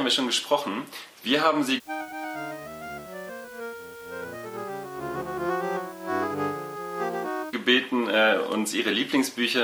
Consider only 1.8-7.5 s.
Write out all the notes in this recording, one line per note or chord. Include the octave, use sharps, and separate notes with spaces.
D#4 G5
F#5
D#4 G5
F#5
D3 F5
D#5
D#2
E5
D2 F5
E5
F#3
D5
A#3 C5
B4
A#3
A#4
F2
F2
C5
A#2 B4
D#5
G3 A4
G#4
C#3 G4
F#4
D2
F4
F3 F#4
F#4
F3 F4
F#4
F#3 G4
F#4
E4
G2 F#4
G#4
D3
G#4
F3
F3
A#3 G4
G4
D#4 F#4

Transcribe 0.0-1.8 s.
wir schon gesprochen. Wir haben Sie